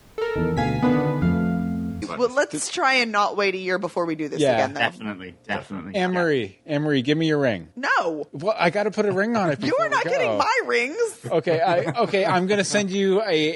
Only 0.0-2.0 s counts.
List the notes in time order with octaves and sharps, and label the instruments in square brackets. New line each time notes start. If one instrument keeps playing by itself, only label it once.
[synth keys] A4 A#4
[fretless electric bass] E2 D#3
[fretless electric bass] D2 B2 [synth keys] F5 G#5 B6
[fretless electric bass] D3 D#3 [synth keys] B3 D4 B4
[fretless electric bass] F2 F3 A3 [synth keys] F5